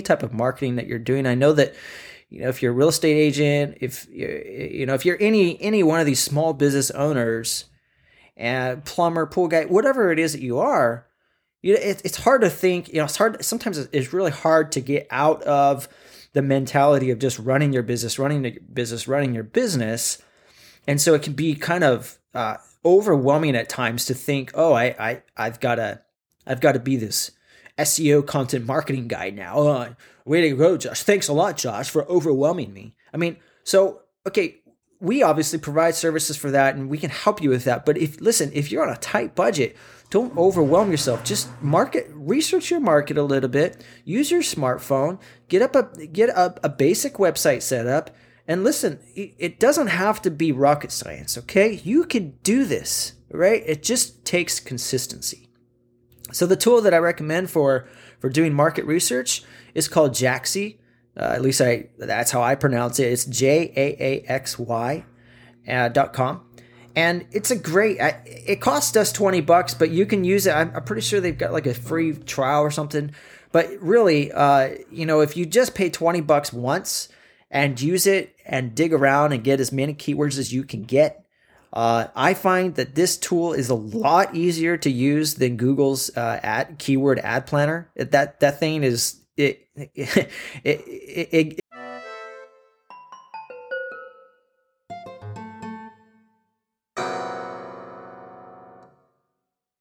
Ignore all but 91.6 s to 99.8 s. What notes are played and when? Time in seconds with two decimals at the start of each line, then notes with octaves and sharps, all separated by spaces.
91.73 B2 B3 D5 E5
92.04 A4 C5
92.90 B5
93.12 C6
93.34 A5
93.50 B4
93.71 C5
93.92 A#4
94.90 F5
95.06 C5
95.21 G#2
95.36 A3
95.62 A3
96.97 C2 F#2 A#2 F#3 B3 G5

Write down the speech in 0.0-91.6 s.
type of marketing that you're doing. I know that you know if you're a real estate agent, if you know if you're any any one of these small business owners, and plumber, pool guy, whatever it is that you are, you know, it, it's hard to think. You know, it's hard. Sometimes it's really hard to get out of the mentality of just running your business, running your business, running your business, and so it can be kind of uh, overwhelming at times to think, oh, I, I, I've got to, I've got to be this SEO content marketing guy now. Uh, way to go, Josh. Thanks a lot, Josh, for overwhelming me. I mean, so okay, we obviously provide services for that, and we can help you with that. But if listen, if you're on a tight budget, don't overwhelm yourself. Just market, research your market a little bit. Use your smartphone. Get up a get a, a basic website set up and listen, it doesn't have to be rocket science, okay? You can do this, right? It just takes consistency. So the tool that I recommend for for doing market research is called Jaaxy. Uh, at least I that's how I pronounce it. It's J A A X Y uh, dot com. And it's a great. It costs us twenty bucks, but you can use it. I'm, I'm pretty sure they've got like a free trial or something. But really, uh, you know, if you just pay twenty bucks once, and use it and dig around and get as many keywords as you can get. Uh, I find that this tool is a lot easier to use than Google's uh, ad keyword ad planner. That that thing is it it it, it,